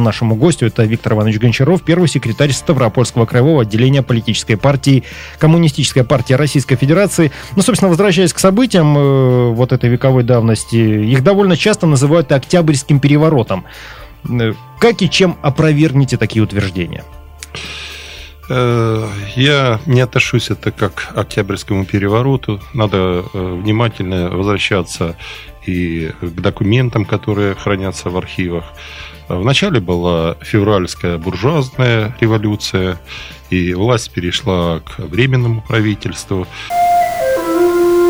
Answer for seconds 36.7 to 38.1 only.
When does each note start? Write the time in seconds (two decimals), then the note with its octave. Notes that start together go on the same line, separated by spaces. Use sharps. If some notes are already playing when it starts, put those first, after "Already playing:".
Already playing: F5
37.01 E5
37.20 C5
37.37 E4
37.54 F4
37.71 F4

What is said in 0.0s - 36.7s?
нашему гостю, это Виктор Иванович Гончаров, первый секретарь Ставропольского краевого отделения политической партии Коммунистическая партия Российской Федерации. Ну, собственно, возвращаясь к событиям э, вот этой вековой давности, их довольно часто называют Октябрьским переворотом. Э, как и чем опровергнете такие утверждения? Э, я не отношусь это как к Октябрьскому перевороту. Надо э, внимательно возвращаться и к документам, которые хранятся в архивах. Вначале была февральская буржуазная революция, и власть перешла к временному правительству.